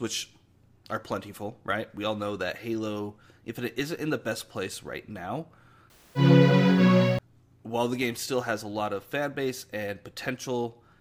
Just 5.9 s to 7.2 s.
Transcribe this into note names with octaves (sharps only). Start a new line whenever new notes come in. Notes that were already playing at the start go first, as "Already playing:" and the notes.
C#3 F3 B4
C#3 F#3
B2 F#3 C#5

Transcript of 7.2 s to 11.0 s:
while the game still has a lot of fan base and potential,